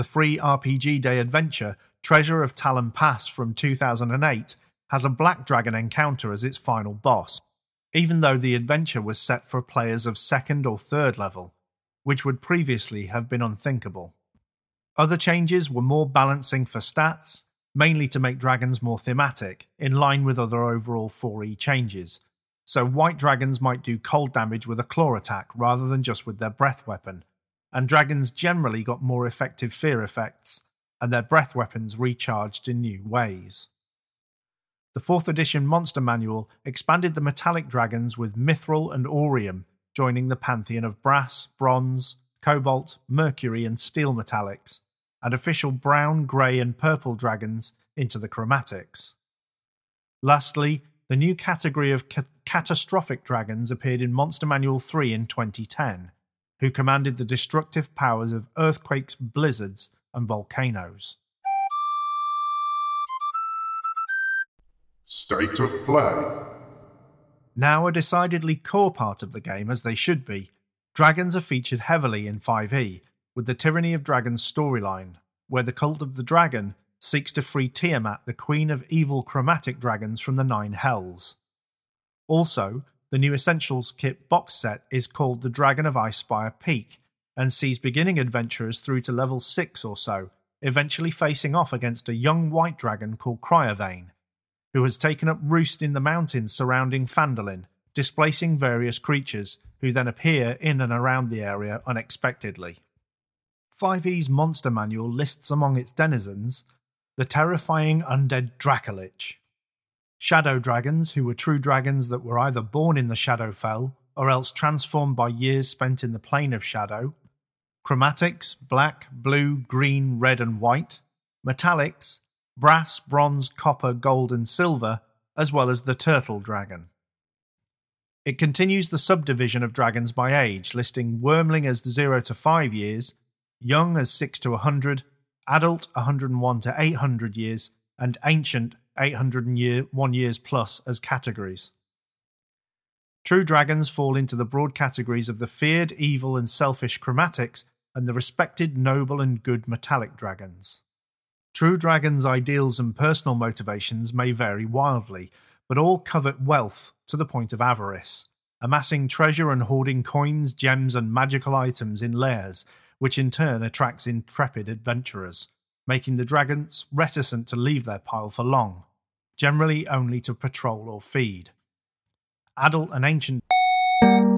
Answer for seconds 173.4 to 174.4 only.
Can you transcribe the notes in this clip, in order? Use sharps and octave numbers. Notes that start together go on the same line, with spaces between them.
F#5
G3 A#3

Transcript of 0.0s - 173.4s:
free RPG Day adventure, Treasure of Talon Pass from 2008, has a black dragon encounter as its final boss, even though the adventure was set for players of second or third level, which would previously have been unthinkable. Other changes were more balancing for stats, mainly to make dragons more thematic, in line with other overall 4E changes. So, white dragons might do cold damage with a claw attack rather than just with their breath weapon, and dragons generally got more effective fear effects, and their breath weapons recharged in new ways. The 4th edition Monster Manual expanded the metallic dragons with Mithril and Orium joining the pantheon of brass, bronze, cobalt, mercury, and steel metallics, and official brown, grey, and purple dragons into the chromatics. Lastly, the new category of ca- catastrophic dragons appeared in Monster Manual 3 in 2010, who commanded the destructive powers of earthquakes, blizzards, and volcanoes. State of Play now a decidedly core part of the game as they should be, dragons are featured heavily in 5e, with the Tyranny of Dragons storyline, where the Cult of the Dragon seeks to free Tiamat, the queen of evil chromatic dragons, from the Nine Hells. Also, the new Essentials Kit box set is called the Dragon of Icespire Peak and sees beginning adventurers through to level 6 or so, eventually facing off against a young white dragon called Cryovain, who has taken up roost in the mountains surrounding Phandalin, displacing various creatures who then appear in and around the area unexpectedly. 5e's monster manual lists among its denizens the terrifying undead Dracolich. shadow dragons, who were true dragons that were either born in the Shadowfell or else transformed by years spent in the plane of shadow, chromatics, black, blue, green, red, and white, metallics, brass, bronze, copper, gold, and silver, as well as the turtle dragon. It continues the subdivision of dragons by age, listing wyrmling as 0 to 5 years, young as 6 to 100, adult 101 to 800 years, and ancient 801 years plus as categories. True dragons fall into the broad categories of the feared, evil, and selfish chromatics and the respected, noble, and good metallic dragons. True dragons' ideals and personal motivations may vary wildly, but all covet wealth to the point of avarice, amassing treasure and hoarding coins, gems, and magical items in lairs, which in turn attracts intrepid adventurers, making the dragons reticent to leave their pile for long, generally only to patrol or feed. Adult and ancient